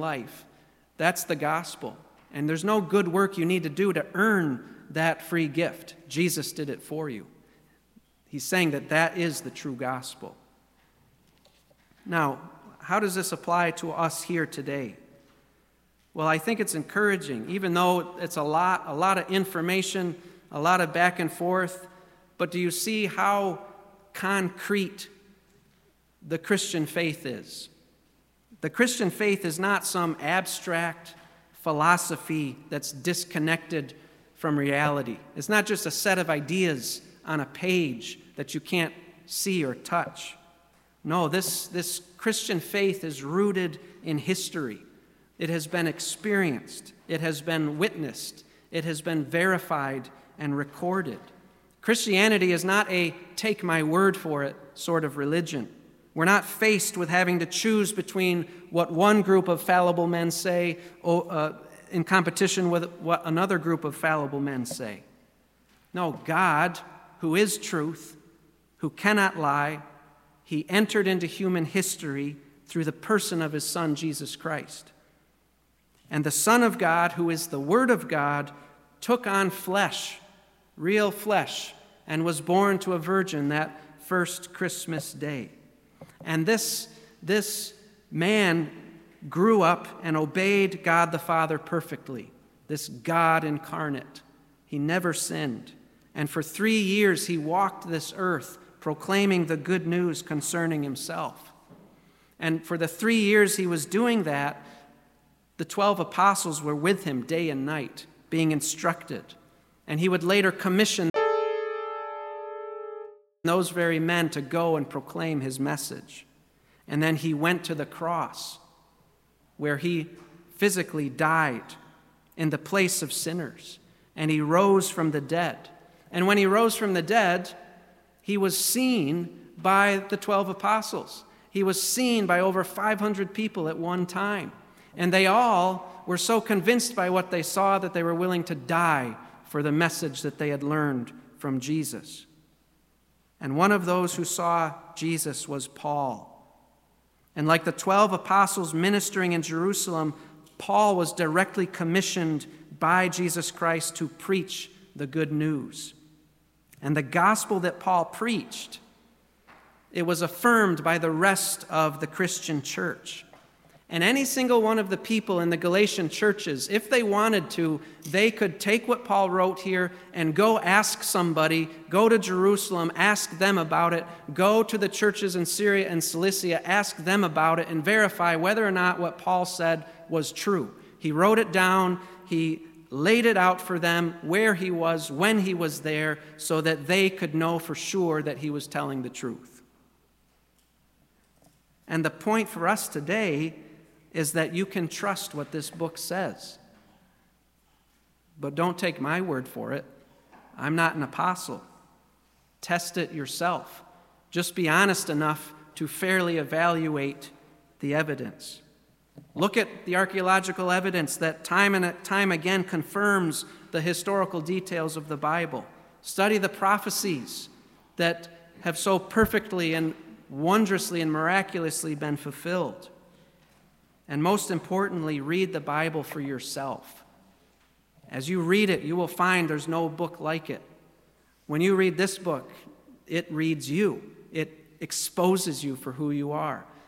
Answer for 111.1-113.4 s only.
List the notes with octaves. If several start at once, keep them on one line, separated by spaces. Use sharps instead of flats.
G#4 A4 D5